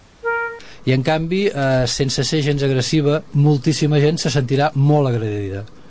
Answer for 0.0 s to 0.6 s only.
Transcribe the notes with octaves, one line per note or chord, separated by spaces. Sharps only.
A#4